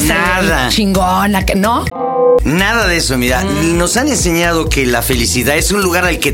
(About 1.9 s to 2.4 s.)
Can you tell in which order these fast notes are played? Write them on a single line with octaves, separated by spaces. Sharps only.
F3 C4 E3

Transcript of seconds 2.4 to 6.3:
Nada de eso, mira, nos han enseñado que la felicidad es un lugar al que